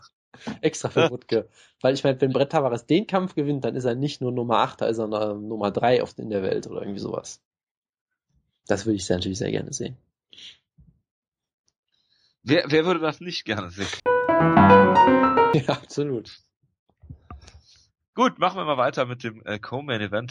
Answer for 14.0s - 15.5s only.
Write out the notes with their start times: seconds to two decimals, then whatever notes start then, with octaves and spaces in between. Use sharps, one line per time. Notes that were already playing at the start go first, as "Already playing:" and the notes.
14.06 B4
14.29 E4
14.40 E3
14.57 G2
14.70 B4
14.83 F#3
14.95 A#5
15.07 C4
15.23 E6
15.37 A#4